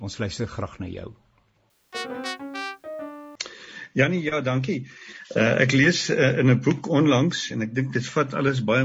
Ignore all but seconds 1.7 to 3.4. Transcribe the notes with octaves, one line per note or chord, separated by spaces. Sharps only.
A#3 F#4
C4
B3
C4
F#4
C#4
G4
D#4
D4